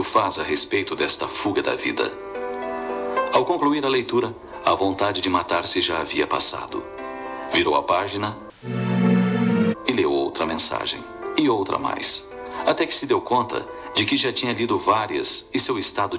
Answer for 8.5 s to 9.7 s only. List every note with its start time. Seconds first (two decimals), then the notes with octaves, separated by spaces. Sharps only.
8.60 B2 F#3 A#3 A4
9.42 G#2 F3 A3 A#4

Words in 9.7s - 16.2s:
e leu outra mensagem, e outra mais, até que se deu conta de que já tinha lido várias e seu estado